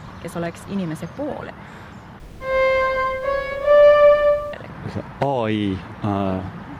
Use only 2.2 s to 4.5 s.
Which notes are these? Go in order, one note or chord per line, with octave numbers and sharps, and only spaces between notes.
C5
C#5
D5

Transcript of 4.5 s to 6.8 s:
ai äh,